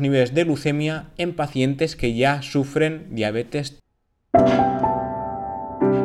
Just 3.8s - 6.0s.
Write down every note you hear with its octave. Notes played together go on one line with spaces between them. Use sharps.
C3 G3 B3 D4 E5
G5
A5
C3 G3 D4 G4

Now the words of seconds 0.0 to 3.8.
niveles de glucemia en pacientes que ya sufren diabetes